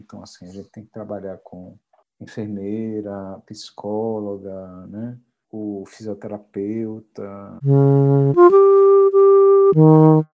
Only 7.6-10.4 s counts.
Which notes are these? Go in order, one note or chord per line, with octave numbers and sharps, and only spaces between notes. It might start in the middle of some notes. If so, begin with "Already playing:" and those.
C#3
F4
G4
G4
D#3